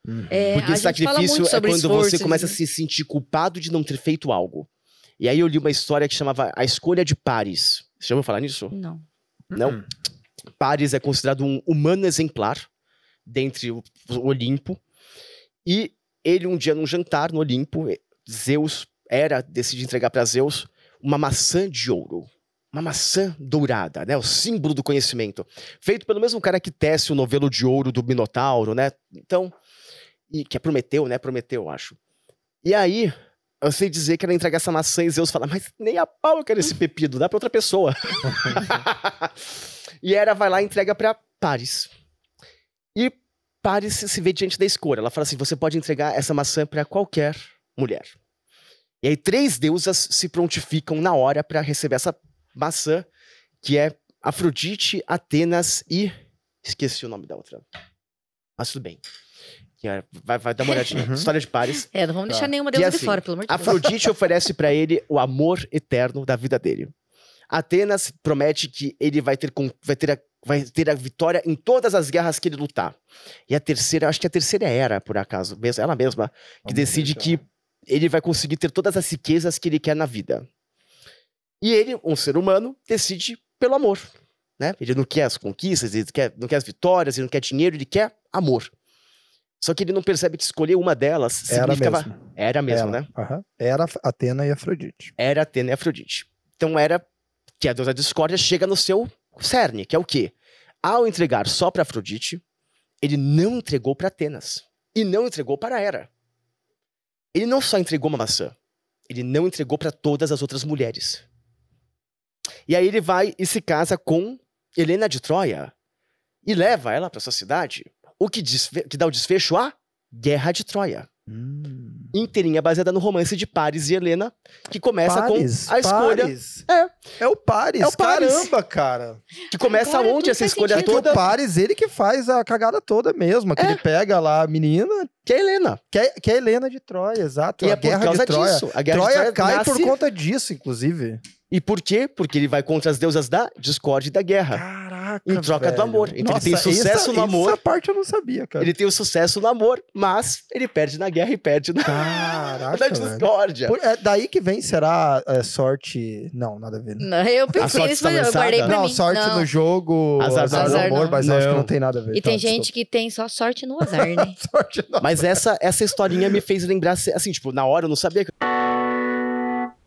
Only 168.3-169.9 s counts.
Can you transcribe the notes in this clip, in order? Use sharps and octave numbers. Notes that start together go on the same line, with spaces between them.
B3 F#4 A4 D5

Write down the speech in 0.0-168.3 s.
É, Porque a gente fala sacrifício muito é quando esforço, você começa a né? se sentir culpado de não ter feito algo. E aí eu li uma história que chamava A Escolha de Pares. Você já ouviu falar nisso? Não. Não? Hum. Pares é considerado um humano exemplar dentre o Olimpo. E ele, um dia, num jantar no Olimpo, Zeus era, decide entregar para Zeus uma maçã de ouro. Uma maçã dourada, né? O símbolo do conhecimento. Feito pelo mesmo cara que tece o novelo de ouro do Minotauro, né? Então, e que é Prometeu, né? Prometeu, eu acho. E aí, eu sei dizer que ela entrega essa maçã e Zeus fala, mas nem a pau eu quero esse pepino, dá pra outra pessoa. e Hera vai lá e entrega pra Paris. E Paris se vê diante da escolha. Ela fala assim: você pode entregar essa maçã pra qualquer mulher. E aí três deusas se prontificam na hora pra receber essa maçã, que é Afrodite, Atenas e. Esqueci o nome da outra. Mas tudo bem. Que é- vai, vai dar uma olhadinha. Uhum. História de Paris. É, não vamos Tá. deixar nenhuma Que deusa assim, de fora, pelo amor de Deus. Afrodite oferece pra ele o amor eterno da vida dele. Atenas promete que ele vai ter, vai, ter a, vai ter a vitória em todas as guerras que ele lutar. E a terceira, acho que a terceira é Hera, por acaso, mes- ela mesma, que Vamos decide ver, que ele vai conseguir ter todas as riquezas que ele quer na vida. E ele, um ser humano, decide pelo amor. Né? Ele não quer as conquistas, ele quer, não quer as vitórias, ele não quer dinheiro, ele quer amor. Só que ele não percebe que escolher uma delas Era significava. mesmo. Era mesmo, Era. né? Aham. Era Atena e Afrodite. era Atena e Afrodite. Então era que a deusa discórdia chega no seu cerne, que é o quê? Ao entregar só para Afrodite, ele não entregou para Atenas e não entregou para Hera. Ele não só entregou uma maçã, ele não entregou para todas as outras mulheres. E aí ele vai e se casa com Helena de Troia e leva ela para sua cidade, o que, desfe- que dá o desfecho à Guerra de Troia Hum. inteirinha baseada no romance de Paris e Helena, que começa Paris, com a escolha. Paris. É. É o Paris. É o Paris. Caramba, cara. Que começa Agora onde essa escolha sentido. É toda? o Paris, ele que faz a cagada toda mesmo. Que É. ele pega lá a menina, Que é Helena. que é, que é Helena de Troia, exato. E a é por guerra causa de Troia. disso. A guerra Troia de Troia cai nasce... por conta disso, inclusive. E por quê? Porque ele vai contra as deusas da discórdia e da guerra. Caraca. Em troca do velho. amor. Então ele tem Nossa, sucesso essa, no amor. Essa parte eu não sabia, cara. Ele tem o sucesso no amor, mas ele perde na guerra e perde na, Caraca, na discórdia. Por- é daí que vem, será é, sorte. Não, nada a ver. né? Não, eu pensei sorte nisso, mas eu está guardei pra Não, mim. sorte Não. no jogo, Azar azar, não. no Azar amor, não. mas acho que Não. não tem nada a ver. E Tá, tem desculpa. gente que tem só sorte no azar, né? Sorte não. Mas essa, essa historinha me fez lembrar, assim, tipo, na hora eu não sabia que